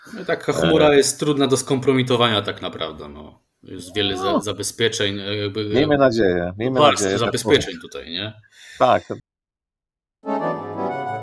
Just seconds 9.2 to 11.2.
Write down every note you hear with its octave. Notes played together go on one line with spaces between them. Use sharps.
G#3 A3 C#4 D#4 A4
E3 F#3 B3 D4 D#4 D5
G#2
F#3 G3 B3 C#4 E4
C#3 F#5
A2 F#5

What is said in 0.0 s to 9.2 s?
No, taka chmura e... jest trudna do skompromitowania tak naprawdę, no. Jest wiele no. zabezpieczeń. E, jakby, miejmy nadzieję. Miejmy nadzieję tak zabezpieczeń tak tutaj, nie? Tak,